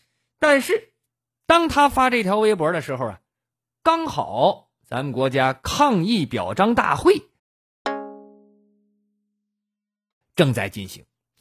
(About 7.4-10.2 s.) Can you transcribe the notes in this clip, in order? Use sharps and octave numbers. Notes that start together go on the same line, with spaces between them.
G#3 C#4